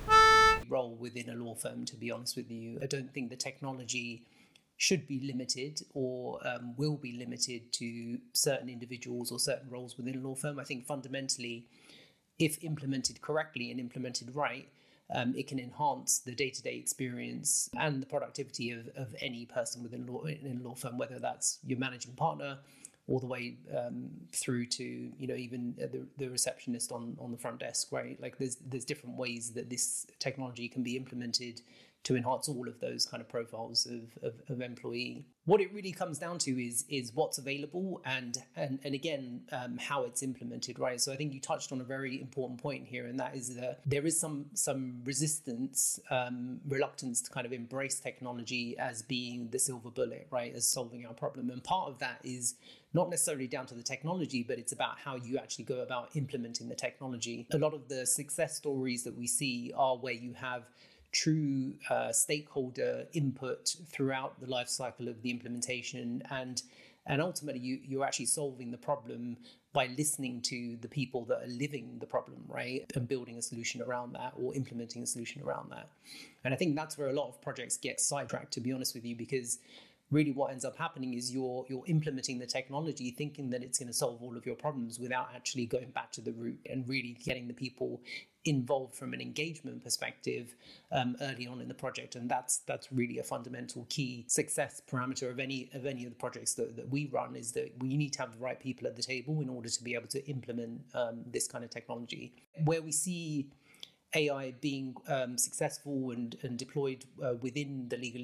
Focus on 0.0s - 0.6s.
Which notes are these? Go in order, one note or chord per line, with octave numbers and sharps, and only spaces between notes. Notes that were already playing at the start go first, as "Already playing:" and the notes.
A4